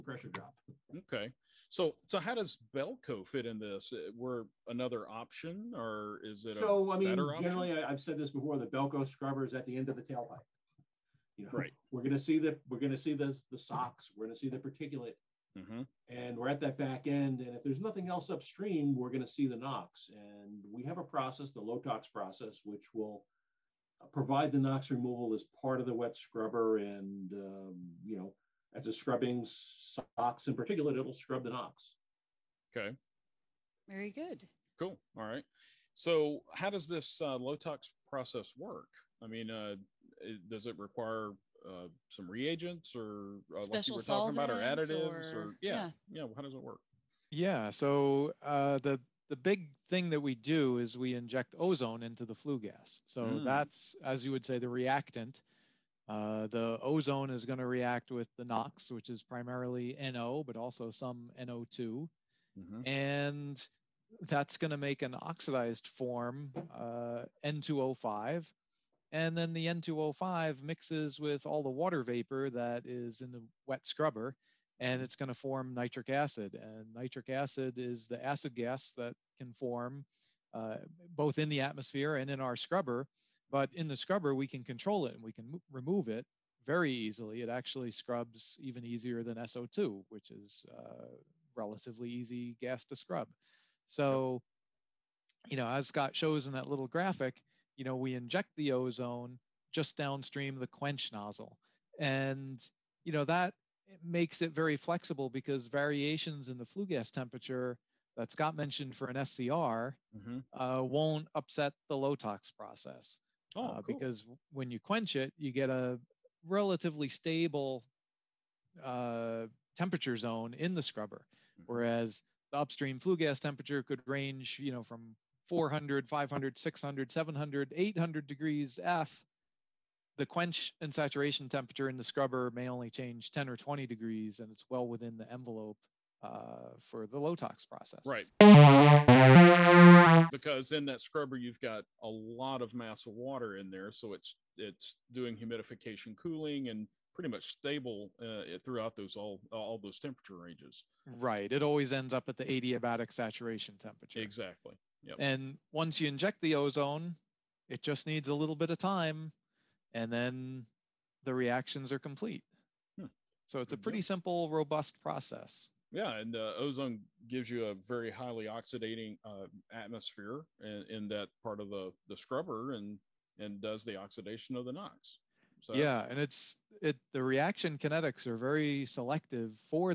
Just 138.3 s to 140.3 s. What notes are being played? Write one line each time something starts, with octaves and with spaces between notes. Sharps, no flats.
G#3
D3
C#3
D3
B2
C3
F3
E3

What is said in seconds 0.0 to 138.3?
pressure drop. Okay. So so how does Belco fit in this? Uh, We're another option, or is it So a I mean, option? generally, I, I've said this before: the Belco scrubber is at the end of the tailpipe. You know, Right. we're going to see the we're going to see the the SOx. We're going to see the particulate, hmm and we're at that back end. And if there's nothing else upstream, we're going to see the NOx. And we have a process, the LoTOx process, which will provide the NOx removal as part of the wet scrubber, and um, you know, as a scrubbing SOx in particulate, it'll scrub the NOx. Okay. Very good. Cool. All right. So how does this uh, LoTOx process work? I mean, uh, it, does it require uh, some reagents or uh, like you Special were talking about, or additives, or, or- yeah, yeah, How does it work? Yeah. So uh, the the big thing that we do is we inject ozone into the flue gas. So Mm. that's, as you would say, the reactant. Uh, the ozone is going to react with the NOx, which is primarily NO, but also some NO2, hmm and that's going to make an oxidized form, uh, N2O5. And then the N2O5 mixes with all the water vapor that is in the wet scrubber, and it's going to form nitric acid. And nitric acid is the acid gas that can form uh, both in the atmosphere and in our scrubber. But in the scrubber, we can control it and we can remove it very easily. It actually scrubs even easier than SO2, which is uh, relatively easy gas to scrub. So, you know, as Scott shows in that little graphic, you know, we inject the ozone just downstream the quench nozzle. And, you know, that makes it very flexible because variations in the flue gas temperature that Scott mentioned for an SCR hmm uh, won't upset the LoTOx process. Oh, uh, cool. because when you quench it, you get a relatively stable uh, temperature zone in the scrubber, Mhm. whereas the upstream flue gas temperature could range, you know, from 400, 500, 600, 700, 800 degrees F. The quench and saturation temperature in the scrubber may only change 10 or 20 degrees, and it's well within the envelope uh, for the LoTOx process. Right,